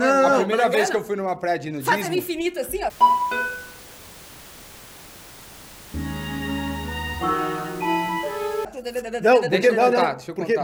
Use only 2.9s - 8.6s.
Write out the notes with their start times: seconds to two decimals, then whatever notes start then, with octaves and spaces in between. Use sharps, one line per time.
3.01 B5
3.31 B4
5.94 D#2 G#3 C#4 A#5
6.86 B3 A#5
7.21 D#3 F3 D#4 F#4 F#5 C#6 E6
7.81 E4 A5 B5 D#7
8.23 G#4 A4 D5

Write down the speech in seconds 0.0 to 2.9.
Não, a primeira Tá vez que eu fui numa praia de Fazendo nudismo... infinito assim, ó.